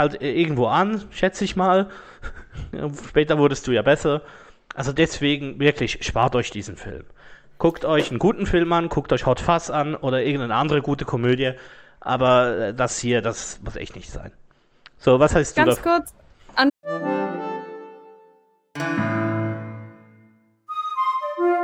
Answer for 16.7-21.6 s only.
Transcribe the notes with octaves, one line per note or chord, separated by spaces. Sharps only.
E3 D5
G3 C4 D4
F3
A4
D3 E3
A2
D#6
C6
D5
F4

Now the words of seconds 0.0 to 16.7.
halt irgendwo an, schätze ich mal. Später wurdest du ja besser. Also deswegen wirklich, spart euch diesen Film. Guckt euch einen guten Film an, guckt euch Hot Fuzz an oder irgendeine andere gute Komödie. Aber äh, das hier, das muss echt nicht sein. So, was heißt du Ganz kurz an